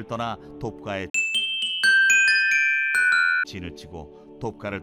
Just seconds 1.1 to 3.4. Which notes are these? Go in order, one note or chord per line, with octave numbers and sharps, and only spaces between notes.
E7
G7
F#7
G6
D#7
A6
D7
F#6
F6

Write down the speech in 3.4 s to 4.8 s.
진을 치고 돕가를